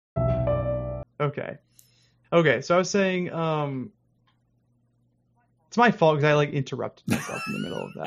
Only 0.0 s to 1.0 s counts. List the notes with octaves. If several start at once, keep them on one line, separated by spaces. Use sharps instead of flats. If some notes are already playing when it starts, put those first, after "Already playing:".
B1 E5
D5